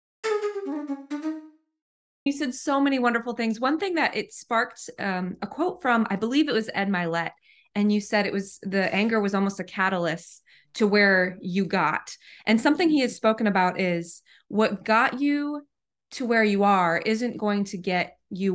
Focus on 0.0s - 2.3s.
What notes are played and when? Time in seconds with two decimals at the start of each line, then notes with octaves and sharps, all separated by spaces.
0.24 A4
0.31 G#4
0.42 G#4
0.54 G4
0.65 C#4
0.72 D#4
0.76 D4
0.88 C#4
1.11 D4
1.22 D#4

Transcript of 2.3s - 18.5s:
you said so many wonderful things. One thing that it sparked um, a quote from, I believe it was Ed Mylett, and you said it was the anger was almost a catalyst to where you got. And something he has spoken about is what got you to where you are isn't going to get you